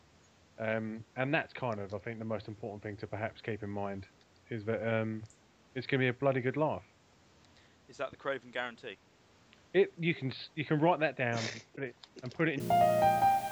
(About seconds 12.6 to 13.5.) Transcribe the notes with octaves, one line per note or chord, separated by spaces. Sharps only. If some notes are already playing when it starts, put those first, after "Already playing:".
Already playing: A#2 F3 G#3
F5
D#5
G5
G5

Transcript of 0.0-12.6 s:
Um, and that's kind of, I think, the most important thing to perhaps keep in mind is that um, it's going to be a bloody good laugh. Is that the Craven guarantee? It you can you can write that down and put it and put it in